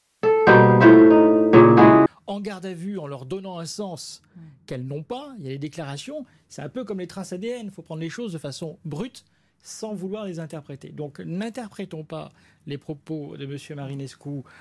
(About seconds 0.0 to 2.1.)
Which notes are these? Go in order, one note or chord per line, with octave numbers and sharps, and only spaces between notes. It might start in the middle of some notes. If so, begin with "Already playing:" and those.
A4
B2 G3 A#3 C5
A2 F4 C5 E5
D#4
A#2 C#3
G#3 E4 F#4 G#4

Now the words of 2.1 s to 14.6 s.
en garde à vue en leur donnant un sens qu'elles n'ont pas. Il y a les déclarations, c'est un peu comme les traces ADN, il faut prendre les choses de façon brute sans vouloir les interpréter. Donc n'interprétons pas les propos de M. Marinescu